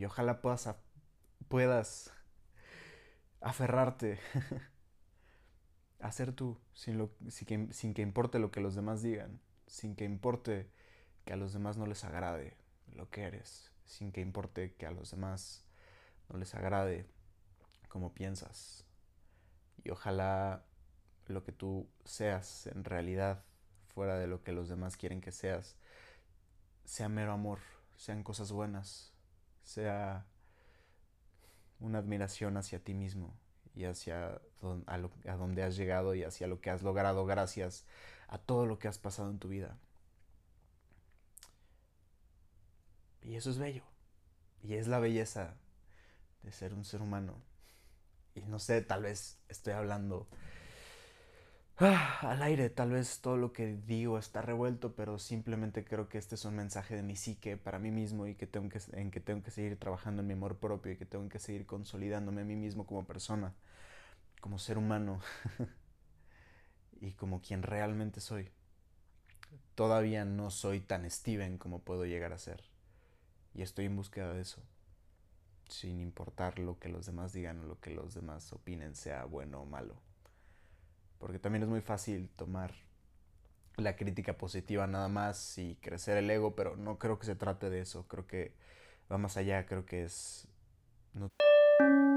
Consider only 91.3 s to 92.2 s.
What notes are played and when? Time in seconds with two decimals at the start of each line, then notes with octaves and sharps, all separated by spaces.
91.40 D5
91.80 C#4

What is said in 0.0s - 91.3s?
Y ojalá puedas, puedas aferrarte a ser tú sin, lo, sin, que, sin que importe lo que los demás digan. Sin que importe que a los demás no les agrade lo que eres. Sin que importe que a los demás no les agrade como piensas. Y ojalá lo que tú seas en realidad fuera de lo que los demás quieren que seas, sea mero amor, sean cosas buenas, sea una admiración hacia ti mismo y hacia a, donde has llegado y hacia lo que has logrado gracias a todo lo que has pasado en tu vida. Y eso es bello. Y es la belleza de ser un ser humano. Y no sé, tal vez estoy hablando Ah, al aire, tal vez todo lo que digo está revuelto, pero simplemente creo que este es un mensaje de mi psique para mí mismo y que tengo que, en que tengo que seguir trabajando en mi amor propio y que tengo que seguir consolidándome a mí mismo como persona, como ser humano y como quien realmente soy. Todavía no soy tan Steven como puedo llegar a ser y estoy en búsqueda de eso, sin importar lo que los demás digan o lo que los demás opinen, sea bueno o malo porque también es muy fácil tomar la crítica positiva nada más y crecer el ego, pero no creo que se trate de eso, creo que va más allá, creo que es no